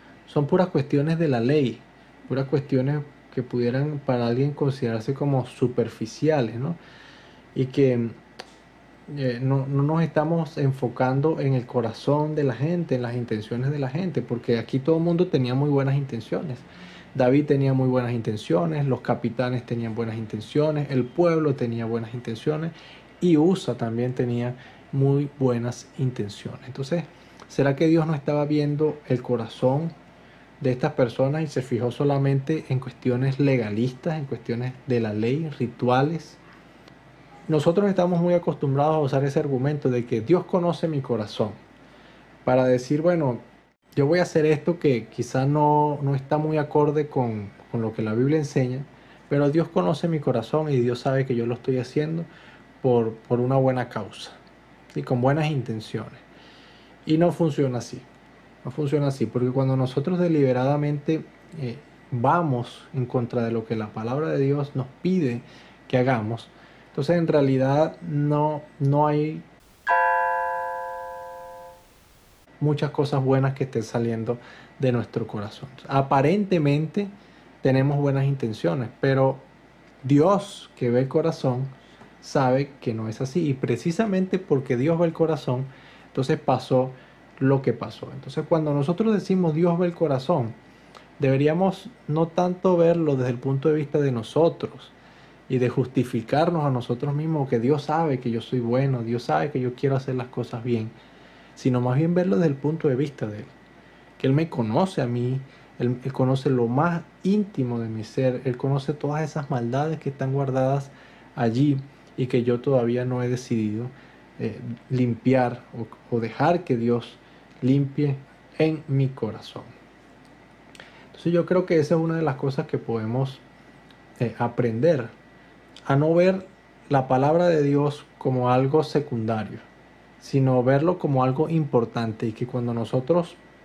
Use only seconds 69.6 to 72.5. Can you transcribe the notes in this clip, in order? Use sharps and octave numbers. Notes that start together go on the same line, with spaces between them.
C5 F5 A5 B5 G6 G#6